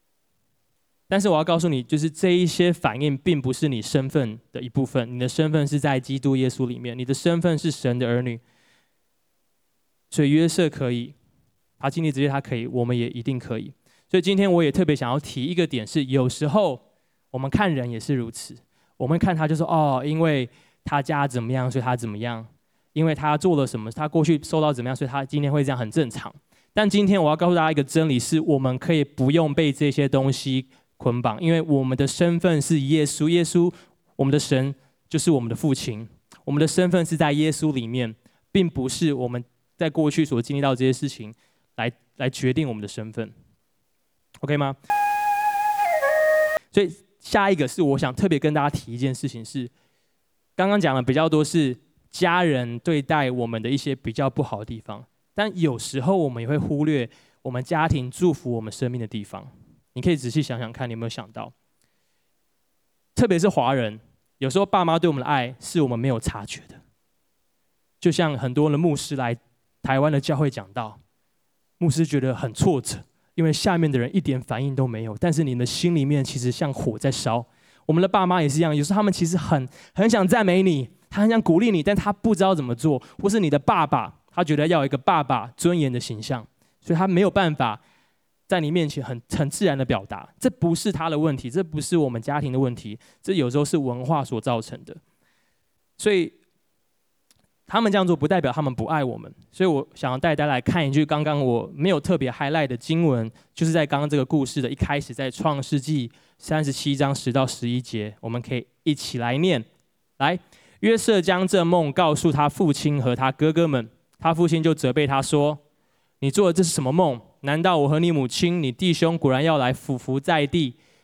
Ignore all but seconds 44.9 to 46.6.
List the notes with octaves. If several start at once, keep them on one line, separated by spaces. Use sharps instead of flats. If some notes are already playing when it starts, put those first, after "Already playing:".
Already playing: G#5
G#5
F5
D#5
C#5
D#5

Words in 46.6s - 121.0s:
所以下一个是我想特别跟大家提一件事情是，刚刚讲的比较多是家人对待我们的一些比较不好的地方，但有时候我们也会忽略我们家庭祝福我们生命的地方，你可以仔细想想看，你有没有想到？特别是华人，有时候爸妈对我们的爱是我们没有察觉的。就像很多的牧师来台湾的教会讲到，牧师觉得很挫折，因为下面的人一点反应都没有。但是你的心里面其实像火在烧。我们的爸妈也是一样，有时候他们其实很很想赞美你，他很想鼓励你，但他不知道怎么做。或是你的爸爸，他觉得要有一个爸爸尊严的形象，所以他没有办法。在你面前很很自然的表达，这不是他的问题，这不是我们家庭的问题，这有时候是文化所造成的。所以他们这样做不代表他们不爱我们。所以我想要带大家来看一句刚刚我没有特别 highlight 的经文，就是在刚刚这个故事的一开始，在创世纪三十七章十到十一节，我们可以一起来念。来，约瑟将这梦告诉他父亲和他哥哥们，他父亲就责备他说：“你做的这是什么梦？”难道我和你母亲、你弟兄果然要来俯伏在地